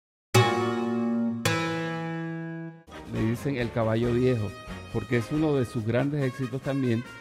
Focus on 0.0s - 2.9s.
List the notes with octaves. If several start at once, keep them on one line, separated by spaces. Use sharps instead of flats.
A#2 F#4
E3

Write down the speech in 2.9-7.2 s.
le dicen el caballo viejo, porque es uno de sus grandes éxitos también,